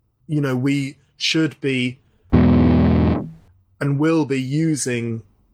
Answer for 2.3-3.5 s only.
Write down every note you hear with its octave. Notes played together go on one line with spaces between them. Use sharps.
E2 G#2 B2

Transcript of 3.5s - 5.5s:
and will be using